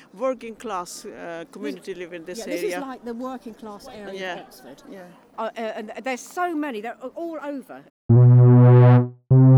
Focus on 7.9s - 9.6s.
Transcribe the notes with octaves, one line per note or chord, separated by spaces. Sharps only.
A#2
B2
C3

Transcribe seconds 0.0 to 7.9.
Working class uh, community live in this yeah, area. This is like the working class area Yeah, of Oxford. yeah. Uh, uh, and there's so many. They're all over